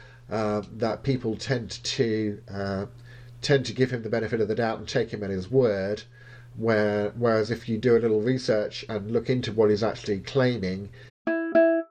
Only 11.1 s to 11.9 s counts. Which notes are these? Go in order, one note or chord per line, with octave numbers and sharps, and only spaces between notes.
E4
E4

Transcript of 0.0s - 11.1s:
Uh, that people tend to uh, tend to give him the benefit of the doubt and take him at his word where whereas if you do a little research and look into what he's actually claiming,